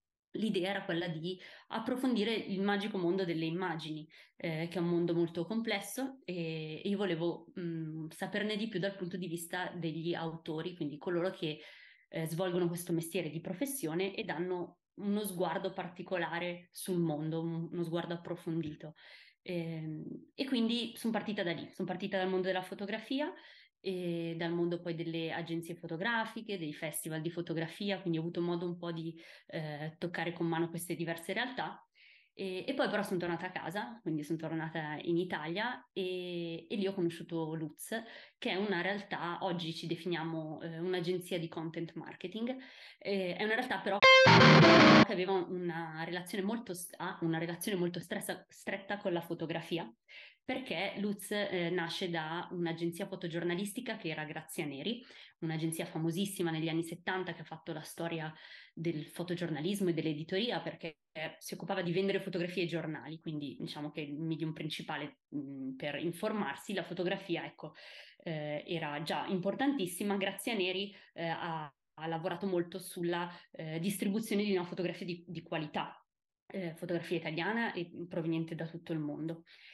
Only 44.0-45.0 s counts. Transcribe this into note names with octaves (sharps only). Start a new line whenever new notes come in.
C5
A#2 E3 G4 A5 A#5
D#3 F#3 G3 A#3 G4 C5
A3 E4 F4 G4 C5 E5
D3 F#3 G#3 A#3 D#4 C#5